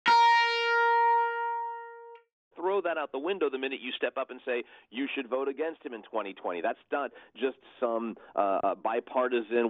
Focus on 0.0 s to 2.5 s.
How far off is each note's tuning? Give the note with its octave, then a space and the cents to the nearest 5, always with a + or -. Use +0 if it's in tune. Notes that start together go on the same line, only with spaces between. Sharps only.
A#4 +5